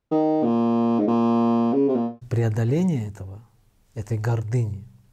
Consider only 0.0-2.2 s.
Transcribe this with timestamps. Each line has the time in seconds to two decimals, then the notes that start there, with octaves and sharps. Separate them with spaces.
0.11 D#3
0.44 A#2
0.99 G#2
1.08 A#2
1.73 C#3
1.88 C3
1.95 A#2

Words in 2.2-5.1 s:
преодоление этого, этой гордыни,